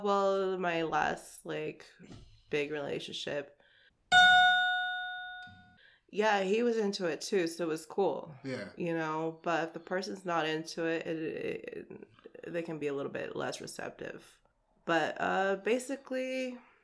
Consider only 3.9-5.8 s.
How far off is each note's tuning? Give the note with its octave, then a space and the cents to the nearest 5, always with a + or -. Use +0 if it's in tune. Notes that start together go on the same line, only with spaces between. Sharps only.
F#5 -25